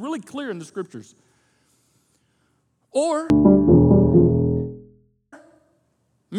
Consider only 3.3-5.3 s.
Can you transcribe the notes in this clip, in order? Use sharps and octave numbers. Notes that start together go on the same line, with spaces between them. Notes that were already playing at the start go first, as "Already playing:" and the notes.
Already playing: D2
G3
E1 F3
G3
E1 F3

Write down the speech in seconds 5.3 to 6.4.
I mean,